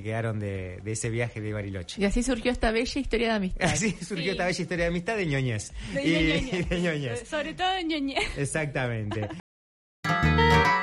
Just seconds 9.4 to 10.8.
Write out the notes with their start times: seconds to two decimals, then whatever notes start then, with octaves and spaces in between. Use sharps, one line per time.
10.04 F3 G3 E6 G#6 B6
10.23 D#2 A4 B4
10.38 A#4 A#6 B6
10.50 F#3 F#4 G4
10.65 F#4 B5 D6 B6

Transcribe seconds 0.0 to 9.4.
quedaron de, de ese viaje de Bariloche. Y así surgió esta bella historia de amistad. Así surgió Sí. esta bella historia de amistad de ñoñez. De Y- ñoñez. de ñoñez. Sobre todo de ñoñez. Exactamente.